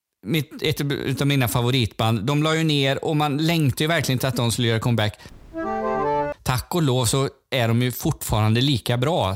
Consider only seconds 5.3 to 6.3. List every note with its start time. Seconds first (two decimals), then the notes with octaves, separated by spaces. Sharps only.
5.54 E4
5.63 A3 G4
5.83 G4 C5
5.90 D3
5.98 C5
6.03 A4 D5
6.17 D4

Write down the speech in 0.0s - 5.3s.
mitt, ett av mina favoritband, de la ju ner och man längtar ju verkligen till att de skulle göra comeback.